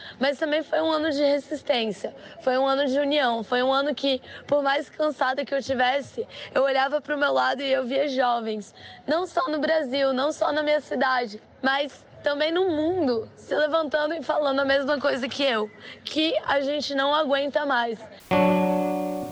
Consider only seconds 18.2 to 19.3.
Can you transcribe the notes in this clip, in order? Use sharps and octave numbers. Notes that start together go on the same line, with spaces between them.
F#3 D4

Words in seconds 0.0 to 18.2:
mas também foi um ano de resistência, foi um ano de união, foi um ano que, por mais cansada que eu tivesse, eu olhava para o meu lado e eu via jovens, não só no Brasil, não só na minha cidade, mas também no mundo se levantando e falando a mesma coisa que eu, que a gente não aguenta mais,